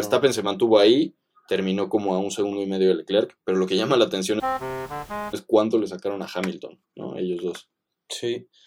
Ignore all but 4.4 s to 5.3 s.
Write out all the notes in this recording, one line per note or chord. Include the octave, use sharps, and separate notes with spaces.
C4
C3
D3
G#3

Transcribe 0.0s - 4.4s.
Verstappen se mantuvo ahí, terminó como a un segundo y medio de Leclerc, pero lo que llama la atención